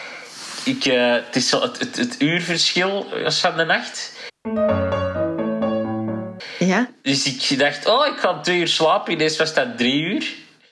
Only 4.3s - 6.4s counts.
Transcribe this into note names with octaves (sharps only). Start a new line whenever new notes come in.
A3
D#5
F#2 C#5
F#2 C#5
E3 D#5
A3 C#5
A2 C#5
A2
F#3 C#5